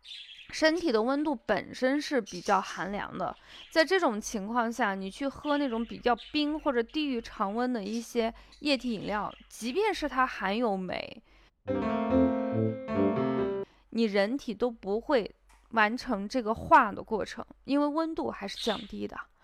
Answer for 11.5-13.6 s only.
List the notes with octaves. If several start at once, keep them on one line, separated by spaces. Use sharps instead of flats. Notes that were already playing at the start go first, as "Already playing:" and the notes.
G2 C4
A#3
A3
A#3
F2 C4
A2
A3
G2 A#3
C3
G3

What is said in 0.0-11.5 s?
身体的温度本身是比较寒凉的，在这种情况下，你去喝那种比较冰或者低于常温的一些液体饮料，即便是它含有镁，